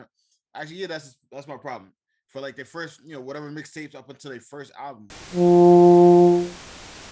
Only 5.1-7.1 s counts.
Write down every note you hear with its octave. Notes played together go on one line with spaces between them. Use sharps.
F3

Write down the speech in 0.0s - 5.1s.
uh, actually, yeah, that's that's my problem. For like their first, you know, whatever mixtapes up until their first album.